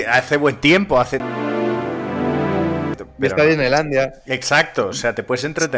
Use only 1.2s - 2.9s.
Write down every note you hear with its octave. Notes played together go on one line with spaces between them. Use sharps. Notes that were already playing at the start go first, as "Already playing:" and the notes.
Already playing: B2 A3 D4 F4
F2 D3 G3 B3 E4
D3 A3 E4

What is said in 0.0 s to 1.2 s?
Hace buen tiempo, hace.